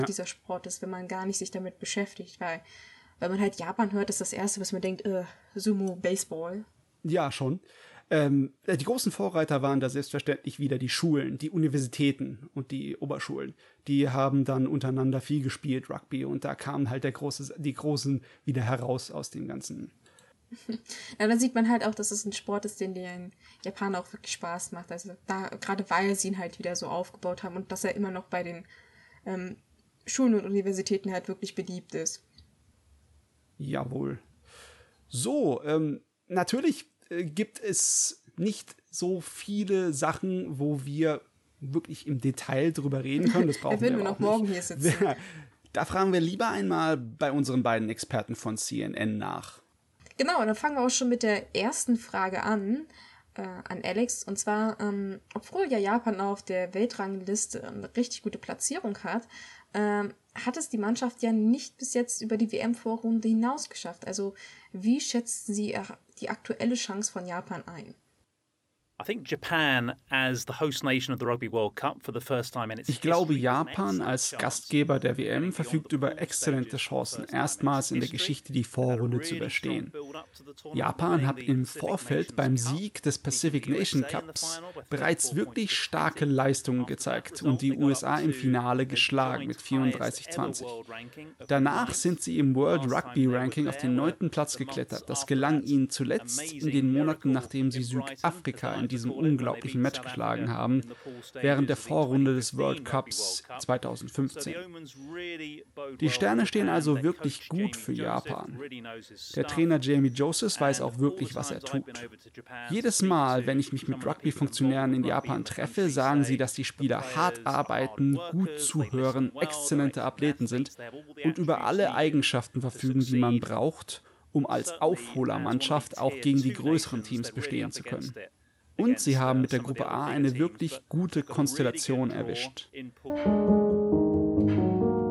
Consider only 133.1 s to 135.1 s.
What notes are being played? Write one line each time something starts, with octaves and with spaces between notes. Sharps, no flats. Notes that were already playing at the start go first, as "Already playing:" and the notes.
Already playing: D4
G#3
G#3
G#3
D#3
D#3
G#2
F#3
A#3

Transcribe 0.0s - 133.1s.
dieser Sport ist, wenn man gar nicht sich damit beschäftigt, weil, wenn man halt Japan hört, ist das erste, was man denkt, äh, Sumo, Baseball. Ja, schon. Ähm, äh, die großen Vorreiter waren da selbstverständlich wieder die Schulen, die Universitäten und die Oberschulen. Die haben dann untereinander viel gespielt, Rugby, und da kamen halt der große, die Großen wieder heraus aus dem Ganzen. Ja, dann sieht man halt auch, dass es ein Sport ist, den den Japanern auch wirklich Spaß macht. Also da, gerade weil sie ihn halt wieder so aufgebaut haben und dass er immer noch bei den ähm, Schulen und Universitäten halt wirklich beliebt ist. Jawohl. So, ähm, natürlich äh, gibt es nicht so viele Sachen, wo wir wirklich im Detail drüber reden können. Das brauchen Da wir wir noch morgen nicht. hier sitzen. Da fragen wir lieber einmal bei unseren beiden Experten von CNN nach. Genau, und dann fangen wir auch schon mit der ersten Frage an, äh, an Alex. Und zwar, ähm, obwohl ja Japan auf der Weltrangliste eine richtig gute Platzierung hat, ähm, hat es die Mannschaft ja nicht bis jetzt über die WM-Vorrunde hinaus geschafft. Also wie schätzen Sie äh, die aktuelle Chance von Japan ein? I think Japan, as the host nation of the Rugby World Cup for the first time in its Ich glaube, Japan als Gastgeber der WM verfügt über exzellente Chancen, erstmals in der Geschichte die Vorrunde zu überstehen. Japan hat im Vorfeld beim Sieg des Pacific Nation Cups bereits 34 wirklich starke 15. Leistungen gezeigt und die USA im Finale geschlagen mit joint highest ever 34-20. world ranking of Danach sind sie im World Rugby Ranking auf den neunten Platz geklettert. Das gelang ihnen zuletzt in den Monaten, nachdem sie Südafrika in diesem unglaublichen Match geschlagen haben, während der Vorrunde des 2015 World Cups World Cup. 2015. So the omens really bode Die Sterne stehen also wirklich gut für Japan. Der. Trainer Jamie Joseph weiß auch wirklich, was er tut. Jedes Mal, wenn ich mich mit Rugby-Funktionären in Japan treffe, sagen sie, dass die Spieler hart arbeiten, gut zuhören, exzellente Athleten sind und über alle Eigenschaften verfügen, die man braucht, um als Aufholermannschaft auch gegen die größeren Teams bestehen zu können. Und sie haben mit der Gruppe A eine wirklich gute Konstellation erwischt.